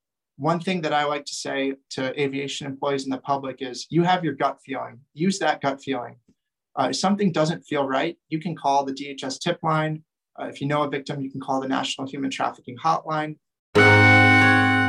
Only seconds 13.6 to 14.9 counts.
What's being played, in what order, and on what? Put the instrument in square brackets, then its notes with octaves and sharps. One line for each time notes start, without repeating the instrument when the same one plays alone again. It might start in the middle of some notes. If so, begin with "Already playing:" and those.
[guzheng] G#2 [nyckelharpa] C4 F#5
[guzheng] C#5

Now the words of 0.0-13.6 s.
one thing that I like to say to aviation employees and the public is you have your gut feeling. Use that gut feeling. Uh, if something doesn't feel right, you can call the DHS tip line. Uh, if you know a victim, you can call the National Human Trafficking Hotline.